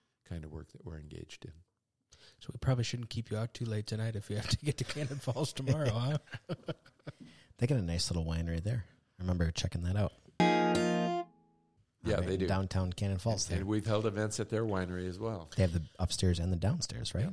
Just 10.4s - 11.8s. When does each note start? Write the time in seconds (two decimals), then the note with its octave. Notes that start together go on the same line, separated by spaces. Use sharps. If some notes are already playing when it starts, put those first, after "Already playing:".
Already playing: F3 A#3 D#4 G#4
10.75 F4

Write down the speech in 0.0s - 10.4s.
kind of work that we're engaged in. So, we probably shouldn't keep you out too late tonight if you have to get to Cannon Falls tomorrow, huh? They got a nice little winery there. I remember checking that out.